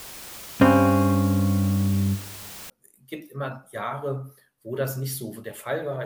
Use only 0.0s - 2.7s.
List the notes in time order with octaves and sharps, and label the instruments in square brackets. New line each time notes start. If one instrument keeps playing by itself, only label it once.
[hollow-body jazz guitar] G2 C4 C#4